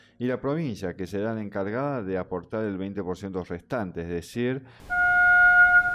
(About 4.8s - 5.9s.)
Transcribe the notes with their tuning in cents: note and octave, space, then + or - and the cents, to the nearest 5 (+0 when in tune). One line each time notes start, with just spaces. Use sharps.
F5 +45